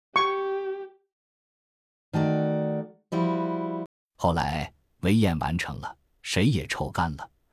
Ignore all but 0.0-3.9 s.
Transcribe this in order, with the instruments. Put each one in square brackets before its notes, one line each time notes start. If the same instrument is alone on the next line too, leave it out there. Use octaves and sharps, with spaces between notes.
[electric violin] G4 [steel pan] C#6
[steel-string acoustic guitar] D#3 A3 F#4 D5
F3 G3 E4 F#4